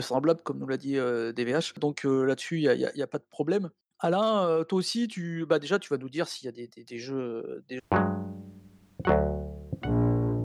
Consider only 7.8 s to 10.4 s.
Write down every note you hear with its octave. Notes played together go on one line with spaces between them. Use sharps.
G2 F#3 G#3
D2 F#3 F#5
A#1 F#5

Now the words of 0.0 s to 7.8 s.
semblables, comme nous l'a dit euh, DVH. Donc euh, là-dessus, il n'y a, pas de problème. Alain, toi aussi, tu, bah déjà, tu vas nous dire s'il y a des, jeux,